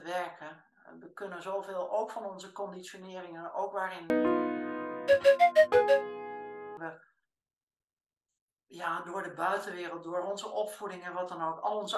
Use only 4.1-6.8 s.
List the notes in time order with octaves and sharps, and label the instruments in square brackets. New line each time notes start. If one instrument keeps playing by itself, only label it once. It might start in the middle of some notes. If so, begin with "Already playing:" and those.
Already playing: [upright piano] B3 D#4
F4
[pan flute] C#5
C#5
F5
D#5
[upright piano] G#4 [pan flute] B4
[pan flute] C#5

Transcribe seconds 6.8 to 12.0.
we ja, door de buitenwereld, door onze opvoeding en wat dan ook. Al onze